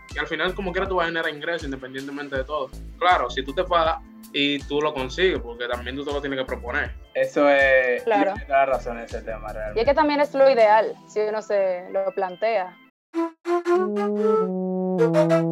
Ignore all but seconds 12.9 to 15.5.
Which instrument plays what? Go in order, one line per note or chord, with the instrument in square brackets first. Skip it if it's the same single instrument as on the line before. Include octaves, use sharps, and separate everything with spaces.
[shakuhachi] E4
F4
F4
[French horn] G#3 [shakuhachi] F#4
[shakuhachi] G#4
A4
[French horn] F#3
[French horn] E3 [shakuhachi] A#4
[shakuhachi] D#5
E5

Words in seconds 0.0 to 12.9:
Y al final, como quiera, tú vas a generar ingresos independientemente de todo. Claro, si tú te pagas y tú lo consigues, porque también tú te lo tienes que proponer. Eso es. Claro. Tienes la razón en ese tema, Y es realmente. que también es lo ideal, si uno se lo plantea.